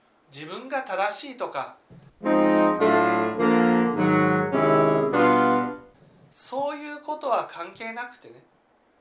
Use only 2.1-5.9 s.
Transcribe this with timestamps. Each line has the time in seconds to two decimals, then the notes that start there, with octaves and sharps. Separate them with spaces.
2.21 F3 G#3 C4 D#4
2.78 A2 F#3 A3 D4 F4
3.37 D3 F3 A#3
3.94 G#2 D#3 F#3
4.52 C3 D#3 G#3 C#4 E4
5.09 B2 G3 B3 D4 F4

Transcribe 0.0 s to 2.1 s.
自分が正しいとか